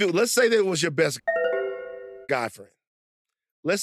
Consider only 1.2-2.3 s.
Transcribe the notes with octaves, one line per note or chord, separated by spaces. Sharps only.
E5
B4
C5
G4